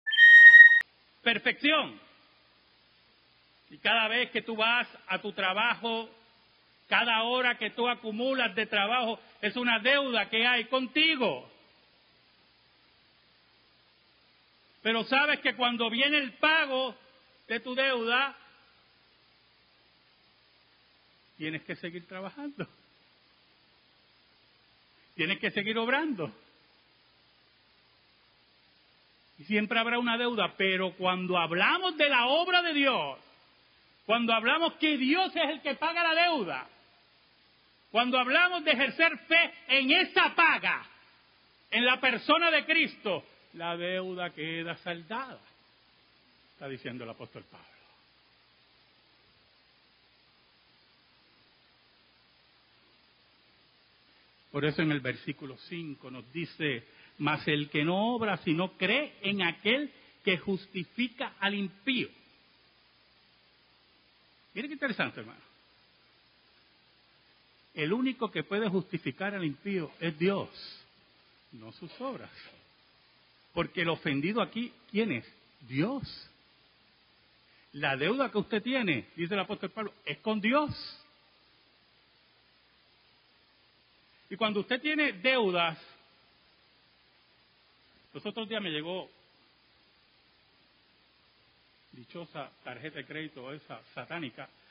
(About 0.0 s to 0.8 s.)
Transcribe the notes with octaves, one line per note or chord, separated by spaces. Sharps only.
A6
G7
A#6